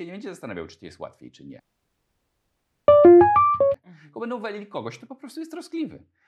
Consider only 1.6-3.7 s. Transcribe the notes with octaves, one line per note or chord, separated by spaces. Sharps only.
D5
F4
G#5
D6
C#5